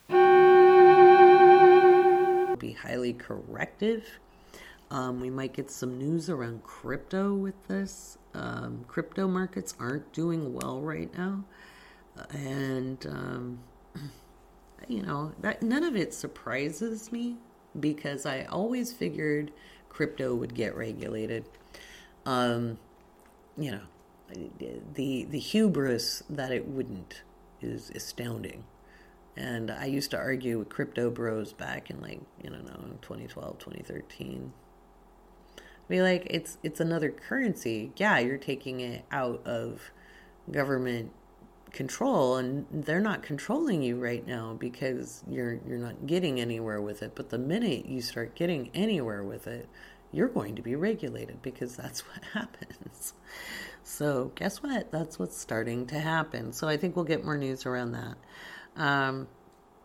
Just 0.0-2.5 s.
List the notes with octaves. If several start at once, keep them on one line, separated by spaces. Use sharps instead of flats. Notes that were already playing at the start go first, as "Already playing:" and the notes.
F#4 G5